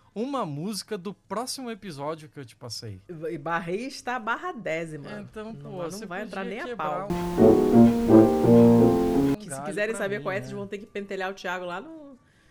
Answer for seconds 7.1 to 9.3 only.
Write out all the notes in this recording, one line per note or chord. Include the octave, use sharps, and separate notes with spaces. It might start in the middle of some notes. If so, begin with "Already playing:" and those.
Already playing: F3
A2 G#3 B3 D#4 F#4
A#2 A#3
A2 D#4 G4 C5
A#2 F3
A3 C4 F4
C#3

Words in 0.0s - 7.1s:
uma música do próximo episódio que eu te passei. E Barrei está barra décima. Então, pô, não, não vai entrar nem a pau.